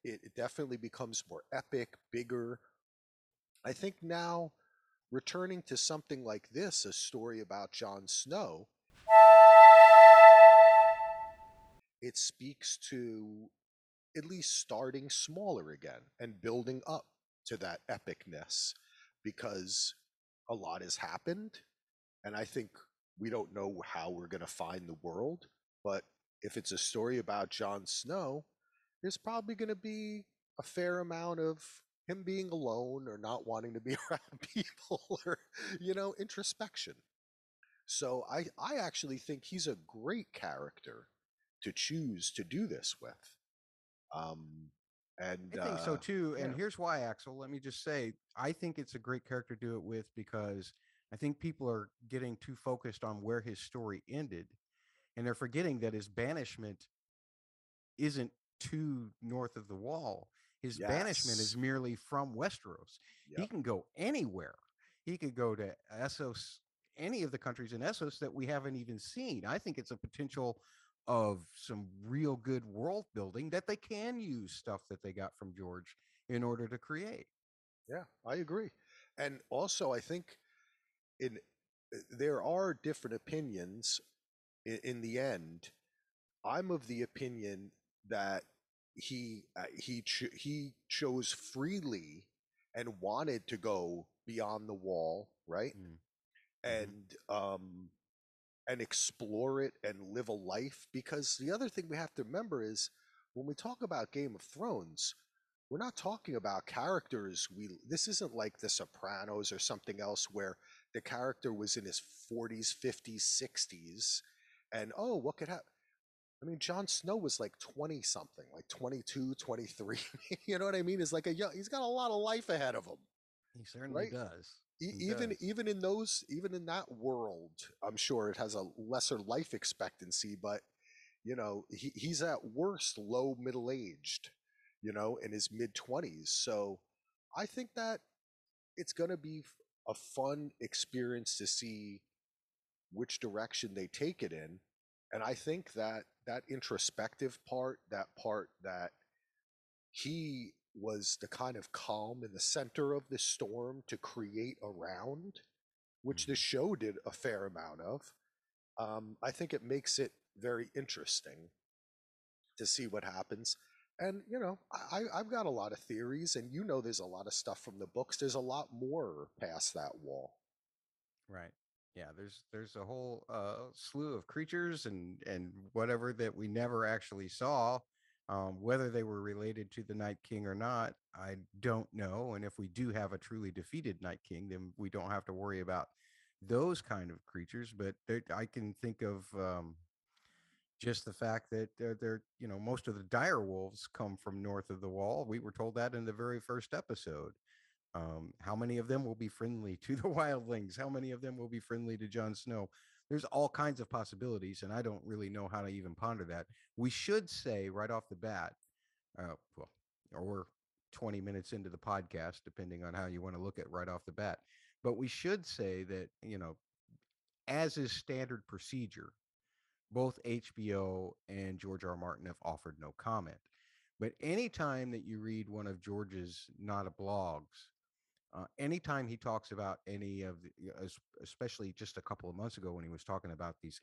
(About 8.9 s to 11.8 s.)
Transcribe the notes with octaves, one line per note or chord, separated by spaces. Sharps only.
E5 A5